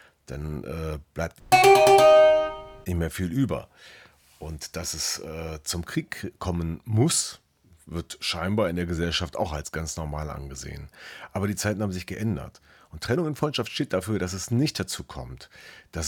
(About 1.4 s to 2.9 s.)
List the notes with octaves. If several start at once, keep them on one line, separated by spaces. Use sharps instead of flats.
F#4
G4
D#4
G4
D#4